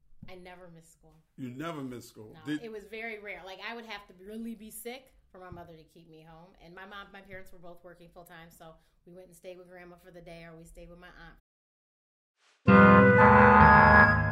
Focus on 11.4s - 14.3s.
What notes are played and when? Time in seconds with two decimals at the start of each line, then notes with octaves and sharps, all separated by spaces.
12.68 F2 G#2 B2 F3 G3 F4 B4
13.18 D#2 G#3 A5
13.60 G#1 D2 G#6